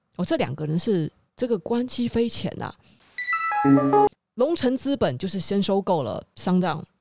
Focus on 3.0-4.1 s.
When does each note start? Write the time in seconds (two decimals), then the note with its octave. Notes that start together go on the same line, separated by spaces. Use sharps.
3.18 B6
3.33 E6
3.52 G#5
3.65 C#3
3.77 D5
3.93 G#4